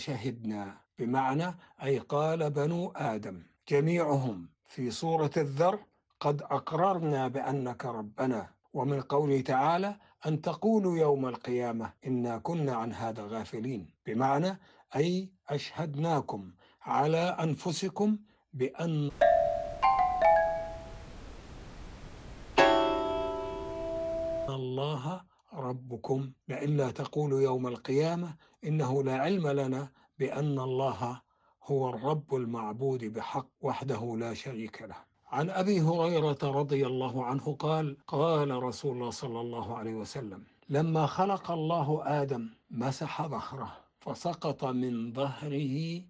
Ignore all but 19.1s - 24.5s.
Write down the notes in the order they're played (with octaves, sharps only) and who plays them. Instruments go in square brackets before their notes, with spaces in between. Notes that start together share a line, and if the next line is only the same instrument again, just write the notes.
[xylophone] D5 E5 F5
G5 A5 C6
F#5
E5 G#5
G#6
[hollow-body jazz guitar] D4 E4 F#4 G4 C#5 E5